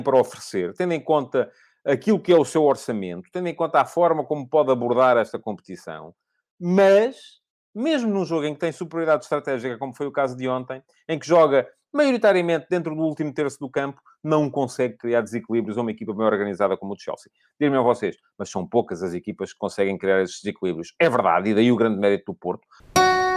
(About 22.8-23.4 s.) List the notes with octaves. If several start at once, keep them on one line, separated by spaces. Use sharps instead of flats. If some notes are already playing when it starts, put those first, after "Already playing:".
F#4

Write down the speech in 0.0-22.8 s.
para oferecer, tendo em conta aquilo que é o seu orçamento, tendo em conta a forma como pode abordar esta competição, mas mesmo num jogo em que tem superioridade estratégica, como foi o caso de ontem, em que joga maioritariamente dentro do último terço do campo, não consegue criar desequilíbrios a uma equipa bem organizada como o de Chelsea. Direm a vocês, mas são poucas as equipas que conseguem criar esses desequilíbrios. É verdade, e daí o grande mérito do Porto.